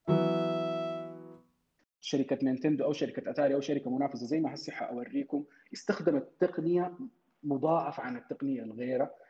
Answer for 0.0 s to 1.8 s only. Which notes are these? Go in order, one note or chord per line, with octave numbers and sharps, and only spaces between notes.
E3 F#3 B3 E5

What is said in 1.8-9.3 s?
شركة نينتندو أو شركة أتاري أو شركة منافسة زي ما هسه حأوريكم استخدمت تقنية مضاعف عن التقنية الغيرة